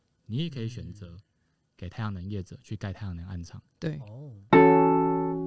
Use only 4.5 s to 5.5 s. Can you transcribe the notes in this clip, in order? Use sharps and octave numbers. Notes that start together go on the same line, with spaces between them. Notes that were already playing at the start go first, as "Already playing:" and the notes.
E3 C#4 F#4 A4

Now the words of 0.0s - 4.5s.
你也可以选择给太阳能业者去盖太阳能暗场。对，哦，